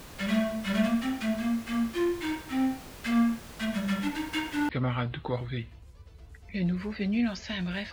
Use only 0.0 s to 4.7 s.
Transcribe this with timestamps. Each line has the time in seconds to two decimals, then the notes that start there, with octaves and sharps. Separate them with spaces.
0.19 G3
0.28 A3
0.65 G3
0.74 A3
0.83 A#3
1.02 C4
1.21 A3
1.38 A#3
1.67 A#3
1.94 F4
2.21 D#4
2.50 C4
3.05 A#3
3.60 A3
3.74 G3
3.88 G3
4.02 D4
4.15 D#4
4.33 D#4
4.53 D4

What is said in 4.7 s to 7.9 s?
camarades de corvée. Le nouveau venu lança un bref